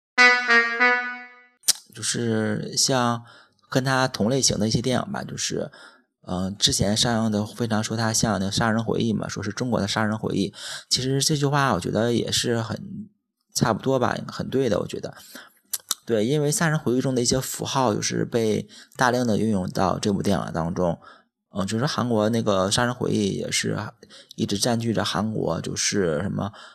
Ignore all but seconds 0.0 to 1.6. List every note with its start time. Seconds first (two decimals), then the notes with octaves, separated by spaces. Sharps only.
0.18 B3
0.49 A#3
0.80 B3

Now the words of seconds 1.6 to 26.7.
就是像跟他同类型的一些电影吧，就是嗯之前上映的非常说他像那个杀人回忆嘛，说是中国的杀人回忆。其实这句话我觉得也是很。差不多吧，很对的，我觉得，对，因为杀人回忆中的一些符号就是被大量的运用到这部电影当中，嗯，就是韩国那个杀人回忆也是一直占据着韩国，就是什么